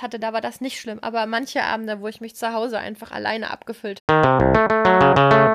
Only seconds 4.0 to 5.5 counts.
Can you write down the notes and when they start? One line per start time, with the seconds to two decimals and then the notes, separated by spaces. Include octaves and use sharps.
4.09 D#3
4.23 C3
4.40 C2
4.55 A3
4.70 A3
4.85 F#3
5.01 C#3
5.16 C#3
5.31 A3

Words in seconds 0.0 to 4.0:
hatte, da war das nicht schlimm. Aber manche Abende, wo ich mich zu Hause einfach alleine abgefüllt